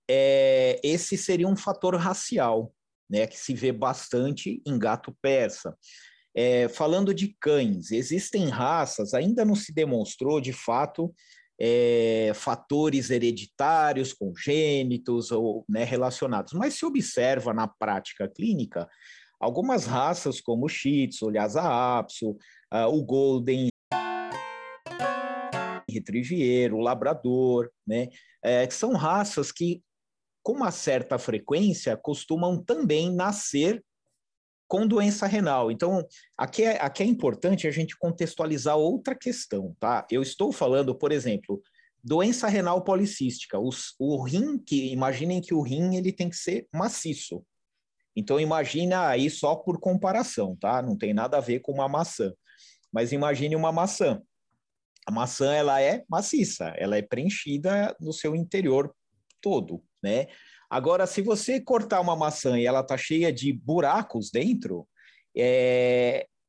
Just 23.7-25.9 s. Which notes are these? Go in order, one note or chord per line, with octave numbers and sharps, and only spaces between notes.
A3 F4 F#5
A#4 C5
E4 F4
B3 C4 C#5
F#3 A3 C#4 F5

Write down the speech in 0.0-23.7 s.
é, esse seria um fator racial, né, que se vê bastante em gato persa. É, falando de cães, existem raças, ainda não se demonstrou de fato é, fatores hereditários, congênitos ou né, relacionados, mas se observa na prática clínica algumas raças como o Shih Tzu, o Lhasa Apso, uh, o Golden